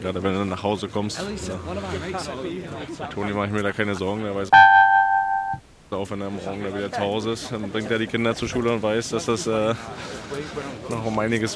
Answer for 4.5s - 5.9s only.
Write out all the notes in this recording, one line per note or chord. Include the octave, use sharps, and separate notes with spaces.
G5 A5 G6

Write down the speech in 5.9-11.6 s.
auch, wenn er morgen da wieder zu Hause ist, dann bringt er die Kinder zur Schule und weiß, dass das äh, noch um einiges